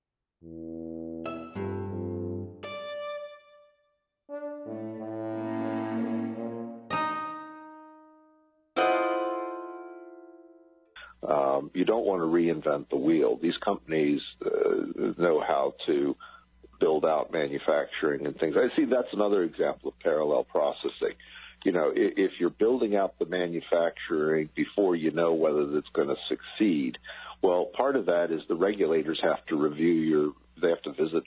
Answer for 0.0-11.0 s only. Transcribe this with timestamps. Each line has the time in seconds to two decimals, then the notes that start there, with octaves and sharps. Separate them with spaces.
0.43 E2
1.26 E5
1.55 F1 G2
1.88 F2
2.64 D5
4.29 D4
4.66 A2 A3
4.98 A2
5.29 A#3 C#4
6.02 A2
6.36 A#2
6.90 D#4 D#5
8.76 E4 F4 A4 C5 D#5 F#5